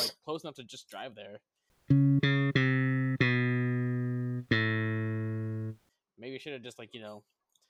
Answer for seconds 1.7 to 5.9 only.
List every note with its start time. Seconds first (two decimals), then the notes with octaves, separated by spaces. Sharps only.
1.90 C#3
2.23 C#3
2.55 C3
3.20 B2
4.51 A2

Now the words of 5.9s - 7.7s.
maybe you should have just like you know